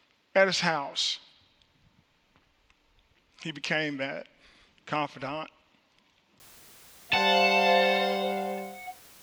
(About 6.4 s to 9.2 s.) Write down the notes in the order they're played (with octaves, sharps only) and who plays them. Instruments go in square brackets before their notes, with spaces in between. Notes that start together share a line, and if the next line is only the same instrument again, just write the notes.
[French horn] G3 [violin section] C5 F5 [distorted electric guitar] F#5 [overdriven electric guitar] A5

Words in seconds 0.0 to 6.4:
at his house. He became that confidant.